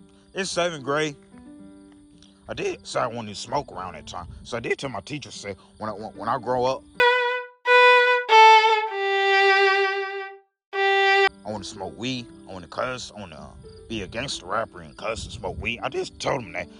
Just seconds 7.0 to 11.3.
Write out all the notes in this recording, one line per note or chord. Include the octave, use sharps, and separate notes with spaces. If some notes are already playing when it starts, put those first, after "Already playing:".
Already playing: B4
B4
A4
G4
G4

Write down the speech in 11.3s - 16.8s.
I want to smoke weed. I want to cuss. I want to uh, be a gangster rapper and cuss and smoke weed. I just told them that.